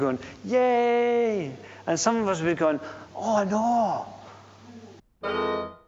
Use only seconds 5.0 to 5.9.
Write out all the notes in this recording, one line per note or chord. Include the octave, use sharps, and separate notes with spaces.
F2 E3 G#3 A#4 D#5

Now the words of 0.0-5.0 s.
going, Yay! And some of us would be going, Oh no,